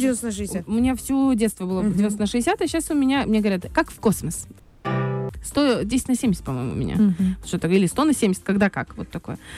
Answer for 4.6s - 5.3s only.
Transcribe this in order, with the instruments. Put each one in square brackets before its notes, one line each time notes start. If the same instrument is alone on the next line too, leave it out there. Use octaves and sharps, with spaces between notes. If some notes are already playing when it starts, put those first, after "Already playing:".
[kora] C3 E3 G3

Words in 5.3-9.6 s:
100, 10 на 70, по-моему, у меня. Что-то, или 100 на 70, когда как, вот такое.